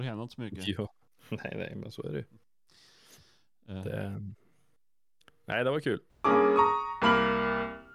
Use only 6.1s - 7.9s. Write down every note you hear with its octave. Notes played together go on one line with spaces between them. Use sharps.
G2 A#3 C#4 G#4 D6
A#5 C#6 D#6
C2 A#3 B5 F6 F#7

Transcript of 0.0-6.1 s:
Det händer inte så mycket. Ja. Nej, nej, men så är det ju. Eh, det. Nej, det var kul.